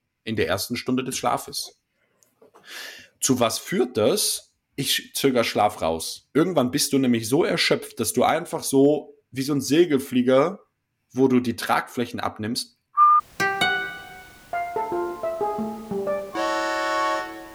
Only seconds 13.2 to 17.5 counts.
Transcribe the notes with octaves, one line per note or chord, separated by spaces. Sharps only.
G4
F#5
F5
A4
F4
E5
G#4
A3
G3
D5
E4 F#4 A4 C#5 D#5 C#6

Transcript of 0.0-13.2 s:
in der ersten Stunde des Schlafes. Zu was führt das? Ich zöger Schlaf raus. Irgendwann bist du nämlich so erschöpft, dass du einfach so wie so ein Segelflieger, wo du die Tragflächen abnimmst,